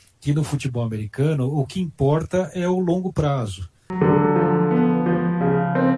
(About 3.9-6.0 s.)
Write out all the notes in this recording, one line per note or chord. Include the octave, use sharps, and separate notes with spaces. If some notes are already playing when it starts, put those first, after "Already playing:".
Already playing: F#3
D3
F3
B3
F3
C#3
C4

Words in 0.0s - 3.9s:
que no futebol americano o que importa é o longo prazo,